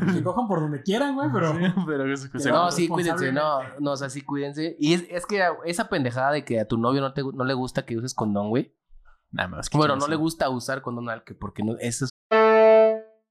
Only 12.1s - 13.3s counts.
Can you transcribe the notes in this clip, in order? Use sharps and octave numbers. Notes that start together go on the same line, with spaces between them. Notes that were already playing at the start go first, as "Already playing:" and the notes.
A3